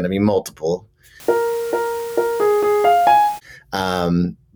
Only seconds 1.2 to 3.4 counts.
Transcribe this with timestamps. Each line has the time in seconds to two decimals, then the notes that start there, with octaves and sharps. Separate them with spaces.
1.28 A#4
1.73 A#4
2.17 A#4
2.40 G#4
2.62 G#4
2.84 F5
3.07 G#5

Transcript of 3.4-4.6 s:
um,